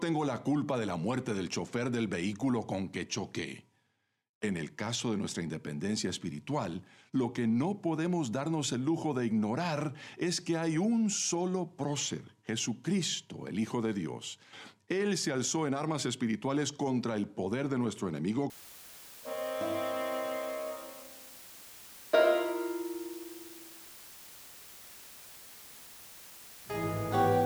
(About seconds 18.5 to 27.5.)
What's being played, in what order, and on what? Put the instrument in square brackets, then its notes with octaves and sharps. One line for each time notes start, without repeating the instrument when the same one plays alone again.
[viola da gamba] C4 [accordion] A#4 C#5 D#5
[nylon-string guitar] E4
[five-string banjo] E4 F4 A#4 D#5 E5
[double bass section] G#1 A2 E3 [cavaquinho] G#4 D#5 A#5
[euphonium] B3 [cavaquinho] G4 C#5 F#5 [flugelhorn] G5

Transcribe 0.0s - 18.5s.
tengo la culpa de la muerte del chofer del vehículo con que choqué. En el caso de nuestra independencia espiritual, lo que no podemos darnos el lujo de ignorar es que hay un solo prócer, Jesucristo, el Hijo de Dios. Él se alzó en armas espirituales contra el poder de nuestro enemigo